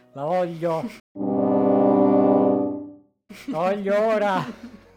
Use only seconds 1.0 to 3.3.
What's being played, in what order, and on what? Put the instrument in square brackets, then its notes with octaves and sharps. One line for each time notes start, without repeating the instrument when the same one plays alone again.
[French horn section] E2 G#2 B2 G3 C4 D4